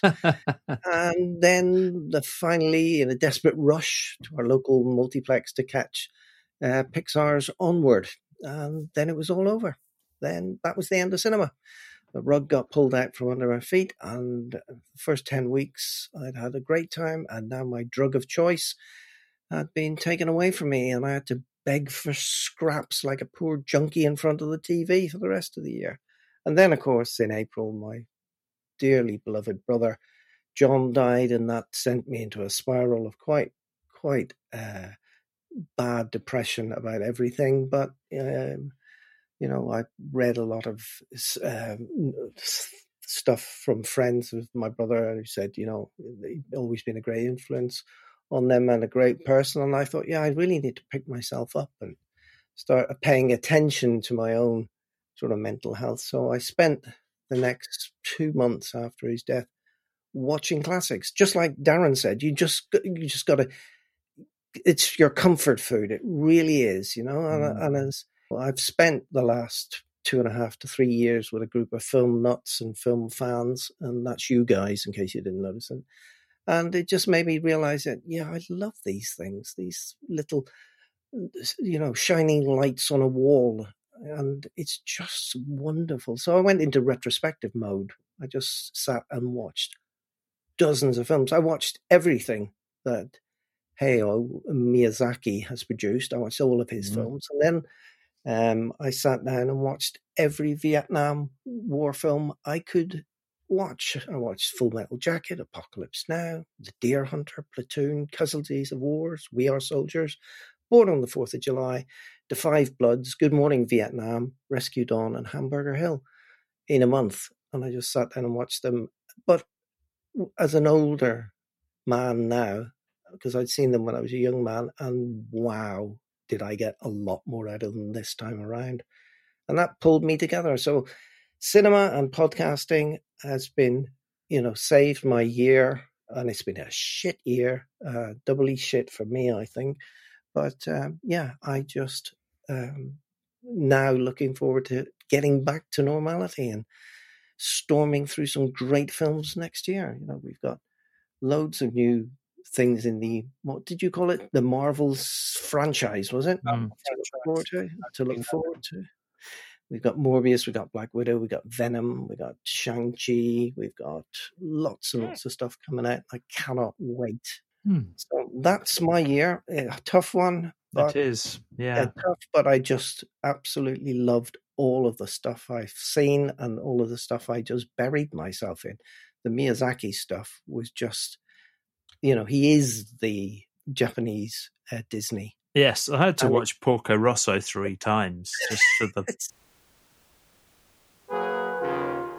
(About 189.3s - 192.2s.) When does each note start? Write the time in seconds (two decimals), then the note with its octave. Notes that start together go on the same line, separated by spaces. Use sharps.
191.10 F#3 A#3 G#4 B4
191.61 D#2 C#3 F4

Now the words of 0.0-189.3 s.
and then the finally, in a desperate rush to our local multiplex to catch uh, Pixar's Onward, and then it was all over. Then that was the end of cinema. The rug got pulled out from under our feet, and the first 10 weeks I'd had a great time, and now my drug of choice had been taken away from me, and I had to beg for scraps like a poor junkie in front of the TV for the rest of the year. And then, of course, in April, my dearly beloved brother John died, and that sent me into a spiral of quite, quite uh, bad depression about everything. But um, you know, I read a lot of um, stuff from friends of my brother who said, you know, always been a great influence on them and a great person. And I thought, yeah, I really need to pick myself up and start paying attention to my own sort of mental health. So I spent the next two months after his death watching classics. Just like Darren said, you just you just got to. It's your comfort food. It really is, you know. And, Mm. and as well, I've spent the last two and a half to three years with a group of film nuts and film fans, and that's you guys, in case you didn't notice it. And it just made me realize that, yeah, I love these things, these little, you know, shining lights on a wall. And it's just wonderful. So I went into retrospective mode. I just sat and watched dozens of films. I watched everything that Hayao Miyazaki has produced. I watched all of his Mhm. films. And then um, I sat down and watched every Vietnam War film I could watch. I watched Full Metal Jacket, Apocalypse Now, The Deer Hunter, Platoon, Casualties of Wars, We Are Soldiers, Born on the 4th of July, The Five Bloods, Good Morning Vietnam, Rescue Dawn, and Hamburger Hill in a month. And I just sat down and watched them. But as an older man now, because I'd seen them when I was a young man, and wow, did I get a lot more out of them this time around. And that pulled me together. So cinema and podcasting has been, you know, saved my year. And it's been a shit year, uh, doubly shit for me, I think. But um, yeah, I just um, now looking forward to getting back to normality and storming through some great films next year. You know, we've got loads of new things in the what did you call it? The Marvels franchise, was it? Mm. To look forward to. To look forward to. We've got Morbius, we've got Black Widow, we've got Venom, we've got Shang Chi, we've got lots and lots of stuff coming out. I cannot wait. Hmm. So that's my year. A tough one, but It is. yeah, Yeah. tough, but I just absolutely loved all of the stuff I've seen and all of the stuff I just buried myself in. The Miyazaki stuff was just, you know, he is the Japanese uh, Disney. Yes, I had to And it- watch Porco Rosso three times just for the,